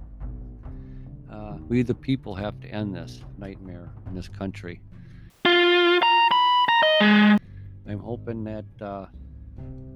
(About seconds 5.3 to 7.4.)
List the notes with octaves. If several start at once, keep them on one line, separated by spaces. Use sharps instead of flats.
F4
A#5
B5
A#5
D#5
G#3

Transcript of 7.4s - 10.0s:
I'm hoping that uh,